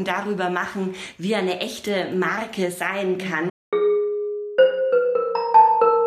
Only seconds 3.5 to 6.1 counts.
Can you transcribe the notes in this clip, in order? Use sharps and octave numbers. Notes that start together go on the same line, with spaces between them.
G#4
C5
B4
A#4
A#5
A5
A#4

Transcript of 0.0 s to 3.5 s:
darüber machen, wie eine echte Marke sein kann,